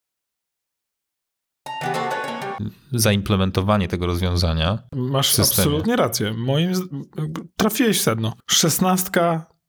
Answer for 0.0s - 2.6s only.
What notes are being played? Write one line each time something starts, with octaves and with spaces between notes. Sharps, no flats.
A#5
E3 B3 G4
A#3 F#4 A4 C5
C#4 D4 B4 C#5
A#3 C#5
G3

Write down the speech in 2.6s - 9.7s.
zaimplementowanie tego rozwiązania. Masz absolutnie rację. Moim trafiłeś w sedno. Szesnastka